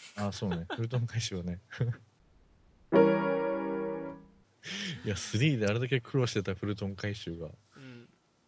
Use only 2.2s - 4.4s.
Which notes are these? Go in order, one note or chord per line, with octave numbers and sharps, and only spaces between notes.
E3 G3 C#4 A#4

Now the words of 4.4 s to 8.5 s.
いや3であれだけ苦労してたフルトン回収がこうん、